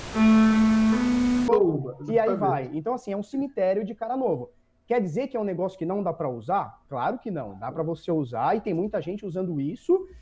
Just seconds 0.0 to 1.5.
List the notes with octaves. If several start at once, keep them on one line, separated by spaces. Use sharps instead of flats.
A3
A3
B3